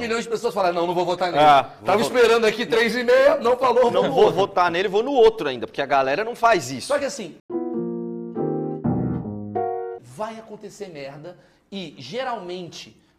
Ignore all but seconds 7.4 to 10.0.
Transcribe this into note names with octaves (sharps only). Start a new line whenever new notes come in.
B3 E4 F4
F3 A#3
D#3 A#3 C4 F4 G4 A4
E1 C2 F2 B2 D#3
G#2
F#4 A#4 F5 F#5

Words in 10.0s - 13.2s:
vai acontecer merda e geralmente,